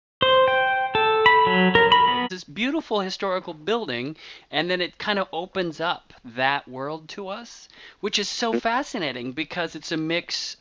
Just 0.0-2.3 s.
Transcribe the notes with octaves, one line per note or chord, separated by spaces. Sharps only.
C5
G5
A4
B5
F#3
A#4
B5
B3